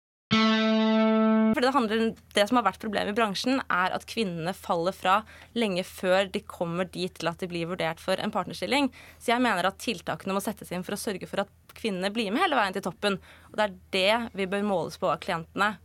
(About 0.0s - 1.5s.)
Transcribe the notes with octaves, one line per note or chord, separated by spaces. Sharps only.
A3